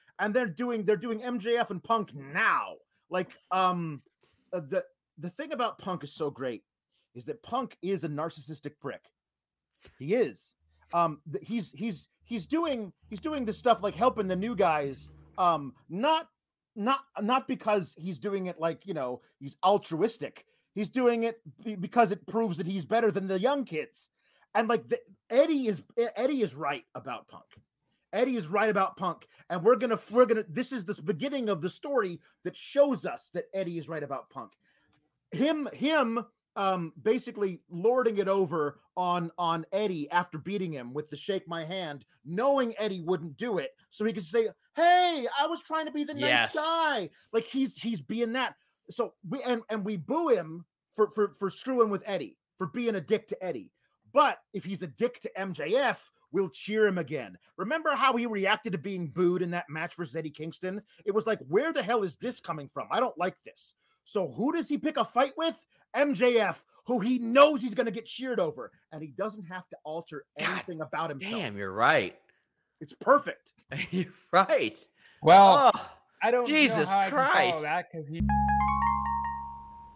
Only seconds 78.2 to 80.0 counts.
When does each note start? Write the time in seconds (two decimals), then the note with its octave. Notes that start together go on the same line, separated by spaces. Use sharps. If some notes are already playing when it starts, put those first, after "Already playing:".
Already playing: C#2 C#3 G#3
78.29 G#5
78.48 G#5
78.60 C6
78.68 C#6
78.82 A#5
78.87 C6
79.06 A#5
79.24 A#5